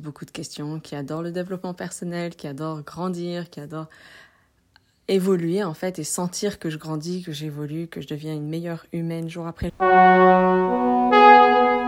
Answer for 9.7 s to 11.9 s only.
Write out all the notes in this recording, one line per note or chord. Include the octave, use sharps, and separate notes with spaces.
F#3 F#4
B3
B3 G#4
B3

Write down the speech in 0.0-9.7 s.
beaucoup de questions, qui adore le développement personnel, qui adore grandir, qui adore évoluer en fait et sentir que je grandis, que j'évolue, que je deviens une meilleure humaine jour après